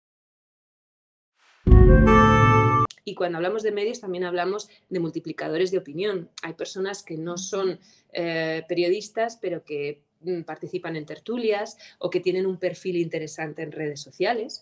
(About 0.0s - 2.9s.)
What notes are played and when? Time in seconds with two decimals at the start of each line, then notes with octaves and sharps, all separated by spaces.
1.67 G1 B2 C4 D4 F#4
1.88 A2 D3 C5
2.07 A4 D6
2.42 B2